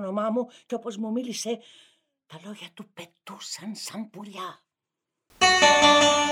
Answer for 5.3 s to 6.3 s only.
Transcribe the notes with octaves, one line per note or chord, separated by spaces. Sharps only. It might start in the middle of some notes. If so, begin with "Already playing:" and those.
F#4
D4
D4
D4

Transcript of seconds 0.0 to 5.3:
όνομά μου και όπως μου μίλησε, τα λόγια του πετούσαν σαν πουλιά.